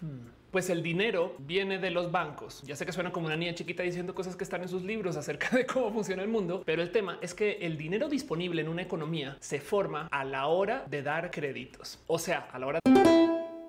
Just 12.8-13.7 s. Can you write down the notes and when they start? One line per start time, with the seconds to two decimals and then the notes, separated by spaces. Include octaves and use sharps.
12.86 C4
12.95 G4
13.05 E4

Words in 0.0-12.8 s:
Hmm. Pues el dinero viene de los bancos. Ya sé que suena como una niña chiquita diciendo cosas que están en sus libros acerca de cómo funciona el mundo, pero el tema es que el dinero disponible en una economía se forma a la hora de dar créditos, o sea, a la hora